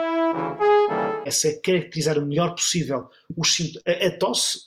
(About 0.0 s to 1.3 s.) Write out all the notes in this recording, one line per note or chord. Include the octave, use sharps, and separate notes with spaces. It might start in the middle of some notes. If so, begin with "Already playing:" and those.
Already playing: E4
D2 C#3 E3
G#4
D#2 C#3 E3 G3 A#3 A4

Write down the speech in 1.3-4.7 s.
essa, é caracterizar o melhor possível os, a, a tosse,